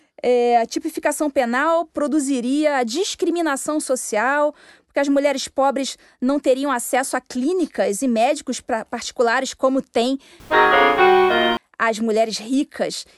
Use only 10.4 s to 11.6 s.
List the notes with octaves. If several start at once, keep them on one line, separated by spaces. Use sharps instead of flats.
F#3 C4 D#4 G#4 A#4
F2 D4 G#4 C#5 F5
G3 F#4
A#2 D#3 F4 A#4 D#5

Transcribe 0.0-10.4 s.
É, a tipificação penal produziria a discriminação social, porque as mulheres pobres não teriam acesso a clínicas e médicos pra, particulares como tem